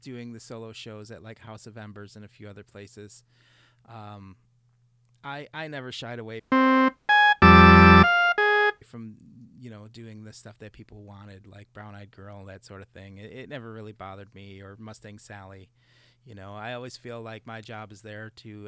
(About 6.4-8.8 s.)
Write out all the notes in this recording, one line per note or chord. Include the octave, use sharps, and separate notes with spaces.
C4
G#5
F2 G3 A5 D6 E6
F5
G#4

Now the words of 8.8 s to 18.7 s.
from you know doing the stuff that people wanted, like Brown Eyed Girl, that sort of thing. It, it never really bothered me, or Mustang Sally. You know, I always feel like my job is there to